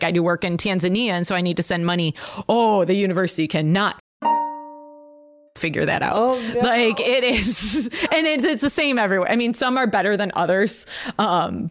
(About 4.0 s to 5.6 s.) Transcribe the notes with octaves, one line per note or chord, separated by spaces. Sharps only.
D4 A#5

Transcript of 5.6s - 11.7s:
figure that out. Oh, no. Like it is and it, it's the same everywhere. I mean, some are better than others. Um,